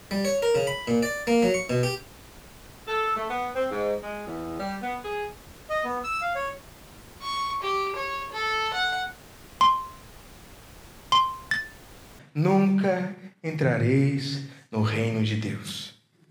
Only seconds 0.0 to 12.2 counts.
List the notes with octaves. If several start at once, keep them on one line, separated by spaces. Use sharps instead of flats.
G3
C#5
A#4
C#3
B5
A#2
D5
A#3
F#3
C#6
B2
G4
A4
A3
B3
C4
G#2
G#3
E2
G3
B3
G#4
D#5
B3
E6
F5
C#5
C#6
G4
C#5
A4
F#5
C6
C6
A6